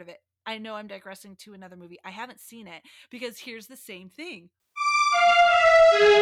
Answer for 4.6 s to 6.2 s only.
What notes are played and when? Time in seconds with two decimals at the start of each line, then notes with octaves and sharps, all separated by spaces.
4.74 D6
5.11 F5
5.45 E5
5.90 G#4